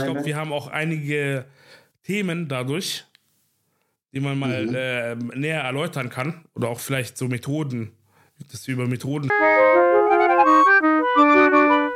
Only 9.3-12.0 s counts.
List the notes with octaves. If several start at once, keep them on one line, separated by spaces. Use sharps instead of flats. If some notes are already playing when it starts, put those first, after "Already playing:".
Already playing: G#4
D#4
C5
F4
G#4
F#5
F4 G5
F#5
C5 G5
G#5
D#4 C#6
G4
D#4
B4
D4 D6
D6
F#4
D#6
D4 C#6
B4 B5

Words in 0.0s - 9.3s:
glaube, wir haben auch einige Themen dadurch, die man mal mhm. äh, näher erläutern kann oder auch vielleicht so Methoden, dass wir über Methoden